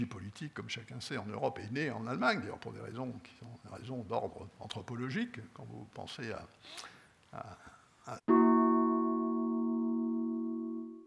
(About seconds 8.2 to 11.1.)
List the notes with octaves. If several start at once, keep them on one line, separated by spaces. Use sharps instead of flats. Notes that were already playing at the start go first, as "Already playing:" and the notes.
A#3 E4 F#4 C#6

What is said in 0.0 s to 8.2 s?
politique, comme chacun sait, en Europe est née en Allemagne, d'ailleurs pour des raisons qui sont des raisons d'ordre anthropologique, quand vous pensez à